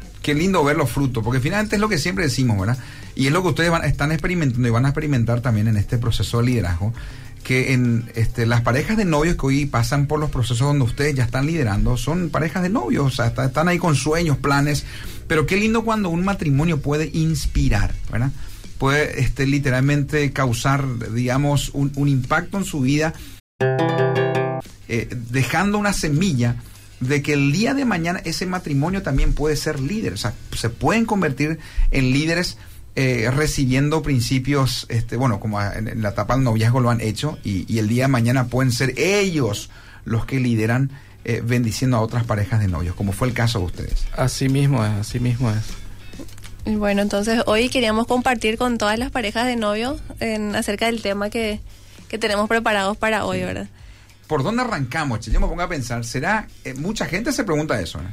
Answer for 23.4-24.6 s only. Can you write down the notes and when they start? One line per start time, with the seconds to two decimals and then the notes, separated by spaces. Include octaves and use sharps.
23.61 C3
23.79 E3
23.89 D5
23.98 C3
24.15 C3 C#5
24.35 C3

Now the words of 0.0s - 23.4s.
Qué lindo ver los frutos, porque finalmente es lo que siempre decimos, ¿verdad? Y es lo que ustedes van, están experimentando y van a experimentar también en este proceso de liderazgo, que en este, las parejas de novios que hoy pasan por los procesos donde ustedes ya están liderando, son parejas de novios, o sea, está- están ahí con sueños, planes, pero qué lindo cuando un matrimonio puede inspirar, ¿verdad? Puede este, literalmente causar, digamos, un, un impacto en su vida,